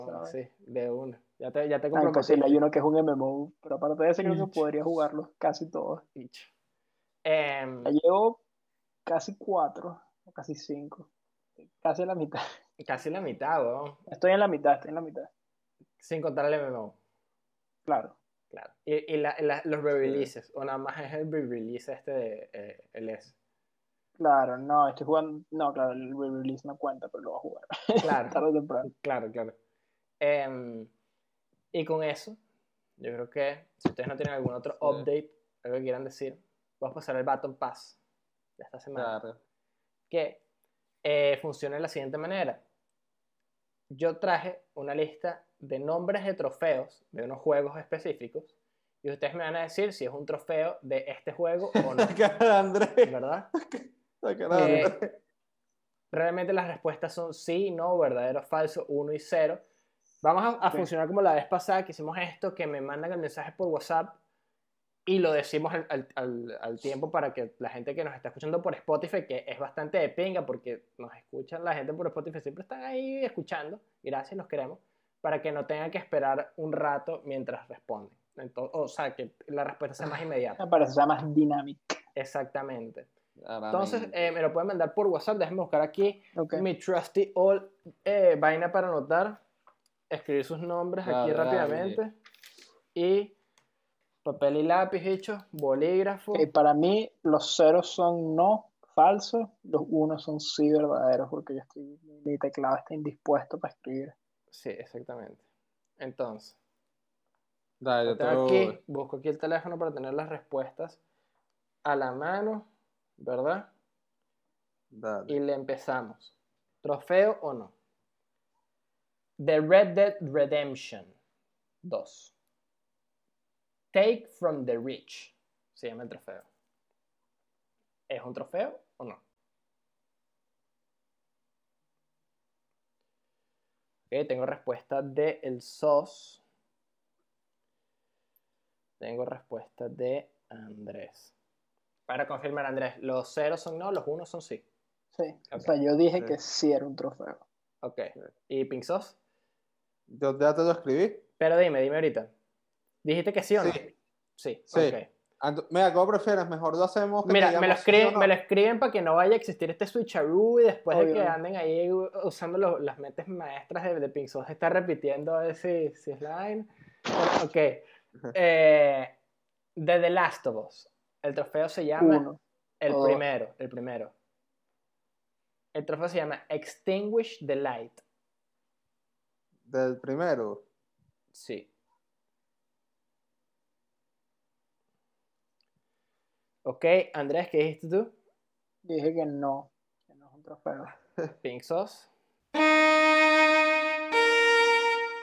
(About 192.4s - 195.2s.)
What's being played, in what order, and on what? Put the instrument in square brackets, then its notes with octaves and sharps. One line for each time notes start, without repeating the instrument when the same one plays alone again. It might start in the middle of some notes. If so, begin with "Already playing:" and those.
[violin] D#4
A#4